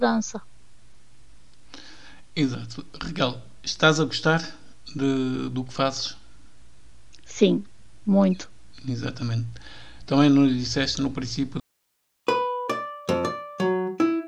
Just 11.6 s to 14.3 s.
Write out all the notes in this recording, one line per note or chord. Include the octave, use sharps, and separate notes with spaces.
B4
D5
F2
D5
F#3
E4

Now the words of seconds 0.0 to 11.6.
dança. Exato. Raquel, estás a gostar de, do que fazes? Sim, muito. Exatamente. Também nos disseste no princípio